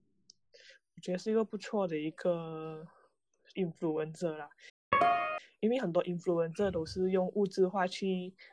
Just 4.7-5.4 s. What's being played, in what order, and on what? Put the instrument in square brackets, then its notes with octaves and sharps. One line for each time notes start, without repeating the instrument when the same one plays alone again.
[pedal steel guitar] C#5
[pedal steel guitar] D#5 [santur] F5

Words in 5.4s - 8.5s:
因为很多 influencer 都是用物质化去